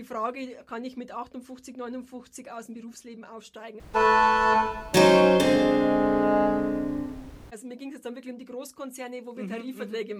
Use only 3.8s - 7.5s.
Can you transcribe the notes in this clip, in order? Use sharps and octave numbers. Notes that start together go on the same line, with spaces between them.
A3 A4 B4 A5
F#3 C#4 D#4 C5
D3 G#3 C4